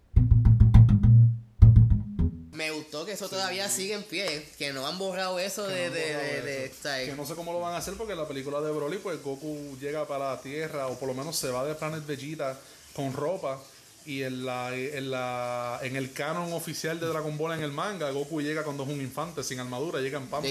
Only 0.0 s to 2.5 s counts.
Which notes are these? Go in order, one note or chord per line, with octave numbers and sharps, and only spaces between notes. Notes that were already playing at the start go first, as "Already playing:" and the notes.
B2
A#2
A2
A2
A2
G#2
A#2
A2
A2
G#2
E2